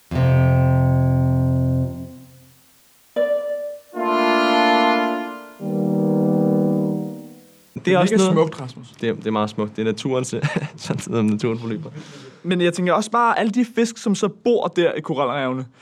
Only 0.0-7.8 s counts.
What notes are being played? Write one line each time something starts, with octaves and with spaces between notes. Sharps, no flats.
F2 C3
D5
A3 A#3 D4 E4 F4
D#3 G3 A#3 B3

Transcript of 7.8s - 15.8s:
det er også noget... smukt, Rasmus. Det, er- det er meget smukt. Det er naturens, sådan som naturen forløber. Men jeg tænker også bare, alle de fisk, som så bor der i koralrevene,